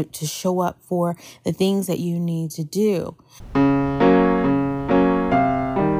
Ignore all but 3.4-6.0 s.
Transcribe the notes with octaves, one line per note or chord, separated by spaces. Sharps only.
C#3
F#3 A#3 C#4
C#3
F#3 A#3 C#4
C3 F5
D#3 G3